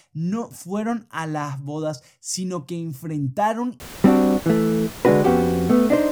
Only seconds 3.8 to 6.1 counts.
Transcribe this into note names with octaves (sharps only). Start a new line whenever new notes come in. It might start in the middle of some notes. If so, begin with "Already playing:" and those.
G3 C4 D4 F#4
E3 A3
D3 G#3 A3 D4 F#4 B4
F2 B3 C#4 F#4 G4
A3 B3
D4 D#4 C5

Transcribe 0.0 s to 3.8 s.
no fueron a las bodas, sino que enfrentaron,